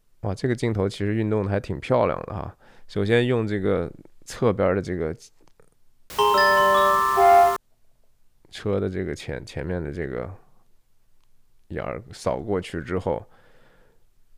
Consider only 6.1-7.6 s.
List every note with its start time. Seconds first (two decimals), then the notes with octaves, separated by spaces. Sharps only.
6.19 G#4 A#5 C6 G7
6.34 G3 E6 A6
6.57 C6
6.75 D6 E6
7.17 G4 F5